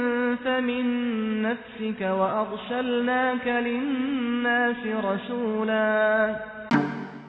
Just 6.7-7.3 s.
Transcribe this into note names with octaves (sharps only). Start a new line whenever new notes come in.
D3 G3 A#3